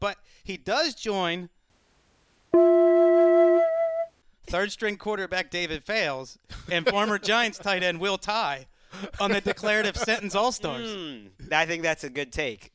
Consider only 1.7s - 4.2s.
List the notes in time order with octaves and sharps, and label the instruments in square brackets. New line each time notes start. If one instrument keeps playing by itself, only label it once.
[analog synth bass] F4 [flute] E5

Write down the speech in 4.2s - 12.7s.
third string quarterback David Fales and former Giants tight end Will Tye on the declarative sentence All Stars. Hmm, I think that's a good take.